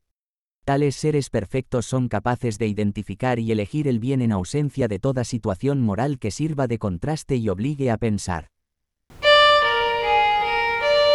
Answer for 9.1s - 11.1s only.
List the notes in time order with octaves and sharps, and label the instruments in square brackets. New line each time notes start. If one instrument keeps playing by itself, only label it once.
[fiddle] D5
A#4
G#4
A#4
D5